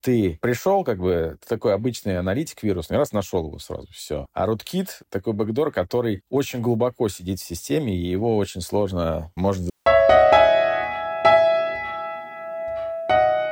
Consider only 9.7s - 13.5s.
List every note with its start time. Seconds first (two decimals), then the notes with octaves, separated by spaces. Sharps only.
9.86 C#5 E5
10.09 D#5 F#5
10.32 E5 G#5
11.25 E5 G#5
13.09 D#5 F#5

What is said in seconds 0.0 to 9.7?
Ты пришел, как бы, такой обычный аналитик вирусный, раз нашел его сразу, все. А Rootkit— такой бэкдор, который очень глубоко сидит в системе, и его очень сложно можно